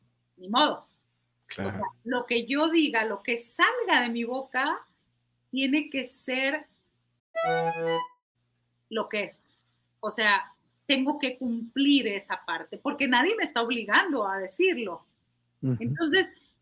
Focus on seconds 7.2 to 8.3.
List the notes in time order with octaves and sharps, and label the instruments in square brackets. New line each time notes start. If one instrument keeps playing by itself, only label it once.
[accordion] E5
E3 F#5
G#5
E3
B5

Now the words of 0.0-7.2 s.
ni modo. O sea, lo que yo diga, lo que salga de mi boca, tiene que ser